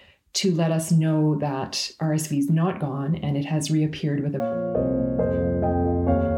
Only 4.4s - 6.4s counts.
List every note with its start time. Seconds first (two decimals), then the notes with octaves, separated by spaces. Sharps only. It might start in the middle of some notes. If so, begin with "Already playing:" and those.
Already playing: A#2 C#5 F5
4.52 F3
4.75 C2 C5 D#5
4.97 A#2
5.18 F2 C5 D#5
5.40 F3
5.62 F2 D#5 G5
5.85 F3
6.07 D#2 C#5 F5